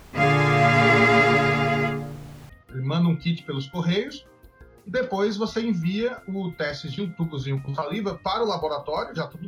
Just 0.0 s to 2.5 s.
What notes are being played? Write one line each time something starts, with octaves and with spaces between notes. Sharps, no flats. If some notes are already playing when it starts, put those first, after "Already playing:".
A#2 D3 G#4 F5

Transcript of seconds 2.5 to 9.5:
ele manda um kit pelos correios, depois você envia o teste de um tubozinho com saliva para o laboratório, já tudo